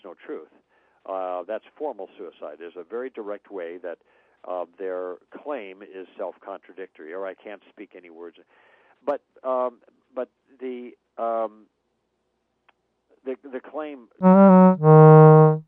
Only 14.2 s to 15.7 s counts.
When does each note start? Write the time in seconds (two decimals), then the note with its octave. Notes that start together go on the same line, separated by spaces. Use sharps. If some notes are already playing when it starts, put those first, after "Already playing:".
14.23 F#3
14.36 G3
14.49 F#3
14.77 D#3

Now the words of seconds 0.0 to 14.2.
no truth, uh, that's formal suicide. There's a very direct way that uh, their claim is self-contradictory, or I can't speak any words. But um, but the um, the the claim